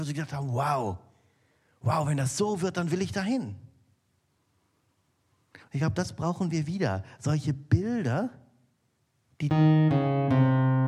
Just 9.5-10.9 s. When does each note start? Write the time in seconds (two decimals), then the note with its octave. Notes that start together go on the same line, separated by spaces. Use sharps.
9.51 D#3
9.91 C#3
10.31 C3